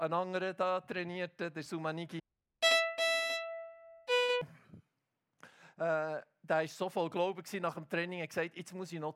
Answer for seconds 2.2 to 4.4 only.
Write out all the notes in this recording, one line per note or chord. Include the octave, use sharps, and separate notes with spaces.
E5
E5
B4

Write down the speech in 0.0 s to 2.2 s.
Ein anderer da trainierte, der Sumanigi.